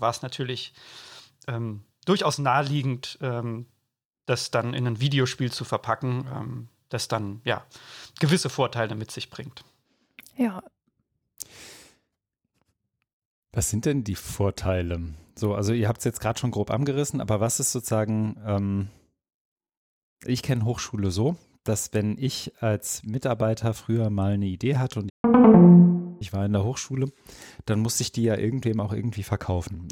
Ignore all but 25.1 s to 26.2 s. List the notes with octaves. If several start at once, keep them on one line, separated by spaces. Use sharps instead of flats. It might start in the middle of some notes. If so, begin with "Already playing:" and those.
A#3
B3
A3
F3